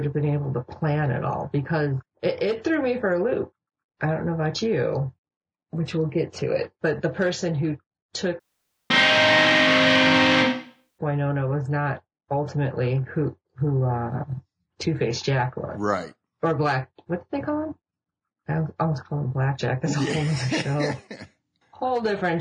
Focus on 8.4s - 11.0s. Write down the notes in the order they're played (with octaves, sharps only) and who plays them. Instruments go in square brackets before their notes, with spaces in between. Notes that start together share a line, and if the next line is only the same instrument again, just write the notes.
[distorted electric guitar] C4 D#4